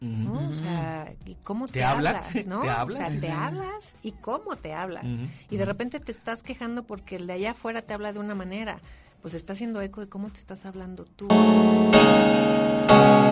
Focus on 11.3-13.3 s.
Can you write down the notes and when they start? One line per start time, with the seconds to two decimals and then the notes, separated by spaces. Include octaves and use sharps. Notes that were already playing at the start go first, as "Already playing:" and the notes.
Already playing: G#2 F#3 A3
11.93 D#2 C#3 G#3 D#4
12.89 C#2 B2 G#3 C#4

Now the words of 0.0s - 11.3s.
¿no? O sea, ¿cómo te, hablas? ¿no? ¿Te hablas? O sea, te hablas y cómo te hablas. Y de repente te estás quejando porque el de allá afuera te habla de una manera pues está haciendo eco de cómo te estás hablando tú.